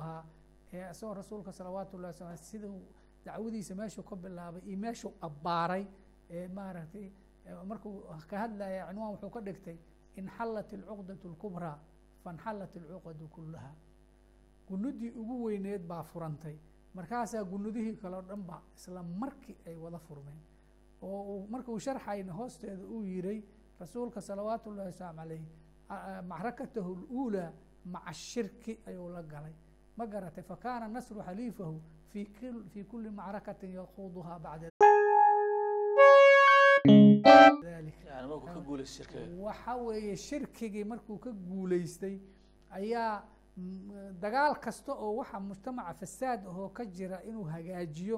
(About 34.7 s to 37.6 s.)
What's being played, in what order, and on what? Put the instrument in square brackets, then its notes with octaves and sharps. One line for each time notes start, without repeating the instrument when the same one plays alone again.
[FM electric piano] G#4 G#5 A5
[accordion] C#5
[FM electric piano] G6
C#3 G#3
[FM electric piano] C#4 D4 D6 [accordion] E5 G5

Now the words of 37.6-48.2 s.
dalik. Waxa weeye shirkigii markuu ka guulaystay ayaa dagaal kasta oo waxa mujtamaca fasaad ahoo ka jira inuu hagaajiyo